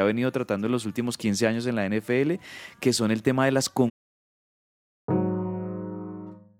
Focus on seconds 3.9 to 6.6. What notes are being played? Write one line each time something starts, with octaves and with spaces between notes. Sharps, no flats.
G#2 F#3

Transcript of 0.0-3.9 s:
venido tratando en los últimos 15 años en la NFL, que son el tema de las,